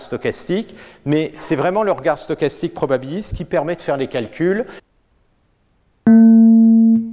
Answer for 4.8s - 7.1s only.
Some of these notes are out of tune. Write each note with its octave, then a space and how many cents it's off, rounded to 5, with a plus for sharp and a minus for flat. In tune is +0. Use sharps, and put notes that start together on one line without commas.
A3 +45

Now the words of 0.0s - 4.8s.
stochastique, mais c'est vraiment le regard stochastique probabiliste qui permet de faire les calculs